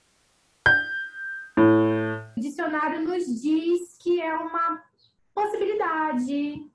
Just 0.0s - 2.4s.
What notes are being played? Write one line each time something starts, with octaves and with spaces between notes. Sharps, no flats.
G6
A2